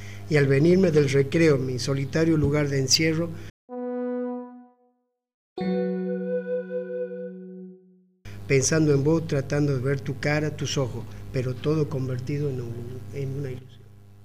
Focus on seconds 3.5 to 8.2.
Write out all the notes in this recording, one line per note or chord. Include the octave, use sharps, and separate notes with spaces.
B3
F#3 F#4 B4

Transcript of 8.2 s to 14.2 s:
pensando en vos, tratando de ver tu cara, tus ojos, pero todo convertido en, un- en una ilusión.